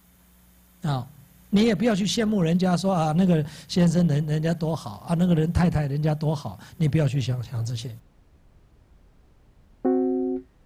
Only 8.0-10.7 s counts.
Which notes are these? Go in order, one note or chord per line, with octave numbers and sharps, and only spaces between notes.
C4 F#4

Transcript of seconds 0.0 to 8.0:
啊，你也不要去羡慕人家说啊，那个先生人人家多好啊，那个人太太人家多好，你不要去想想这些。